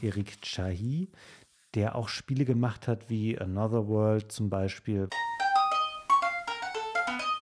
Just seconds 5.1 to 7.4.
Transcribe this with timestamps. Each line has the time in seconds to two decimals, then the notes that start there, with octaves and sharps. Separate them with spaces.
5.12 A#5
5.40 G5
5.55 D#6
5.71 D#5
6.10 C#6
6.22 F5
6.47 A#4
6.62 F#5
6.75 A4
6.95 F5
7.07 B3
7.19 D#5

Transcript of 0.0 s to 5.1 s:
Eric Chahi, der auch Spiele gemacht hat wie Another World zum Beispiel,